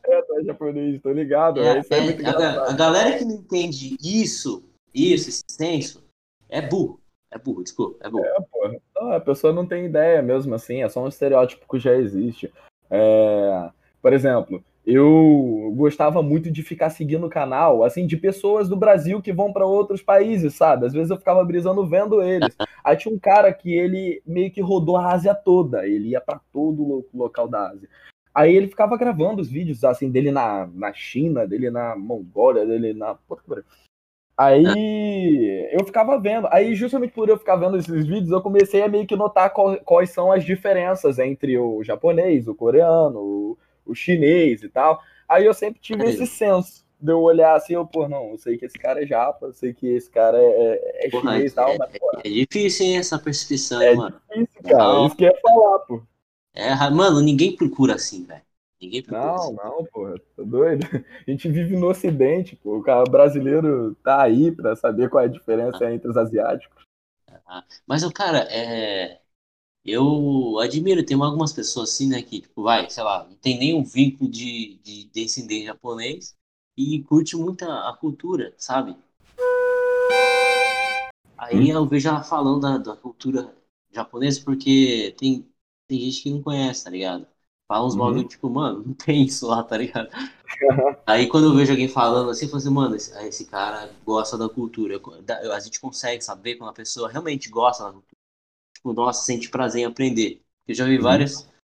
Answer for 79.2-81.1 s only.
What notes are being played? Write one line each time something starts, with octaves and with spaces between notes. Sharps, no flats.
B4
C5 G5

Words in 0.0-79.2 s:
É, tu é japonês, tô ligado. É, é, é a, a, galera que não entende isso, isso, esse senso, é burro. É burro, desculpa, é burro. É, porra. Não, a pessoa não tem ideia mesmo, assim, é só um estereótipo que já existe. É, por exemplo, eu gostava muito de ficar seguindo o canal, assim, de pessoas do Brasil que vão para outros países, sabe? Às vezes eu ficava brisando vendo eles. Aí tinha um cara que ele meio que rodou a Ásia toda, ele ia para todo o local da Ásia. Aí ele ficava gravando os vídeos, assim, dele na, na China, dele na Mongólia, dele na. Aí eu ficava vendo. Aí, justamente por eu ficar vendo esses vídeos, eu comecei a meio que notar qual, quais são as diferenças entre o japonês, o coreano, o, o chinês e tal. Aí eu sempre tive esse senso de eu olhar assim, eu, pô, não, eu sei que esse cara é japa, eu sei que esse cara é, é, é porra, chinês e tal, é, mas, pô, é difícil, hein, essa percepção, é mano. É difícil, cara, não. isso que eu ia falar, pô. É, mano, ninguém procura assim, velho. Ninguém Não, assim. não, porra, tá doido? A gente vive no Ocidente, pô. O cara brasileiro tá aí pra saber qual é a diferença ah. entre os asiáticos. Ah, mas, cara, é. Eu admiro, tem algumas pessoas assim, né, que, tipo, vai, sei lá, não tem nenhum vínculo de, de descendente japonês e curte muito a, a cultura, sabe?